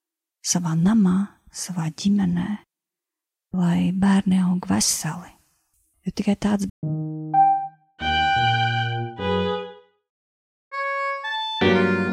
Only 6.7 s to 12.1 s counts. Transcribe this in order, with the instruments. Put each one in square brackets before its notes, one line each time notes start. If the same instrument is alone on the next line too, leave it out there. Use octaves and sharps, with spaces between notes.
[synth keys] D#3
G5
[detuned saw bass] D#2 [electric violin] G5 F#6
[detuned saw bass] A#2
[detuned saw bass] F#2 [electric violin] G#4 B4
[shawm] C#5
A5
[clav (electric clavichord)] G2 F#3 A#3 [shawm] G4
[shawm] F4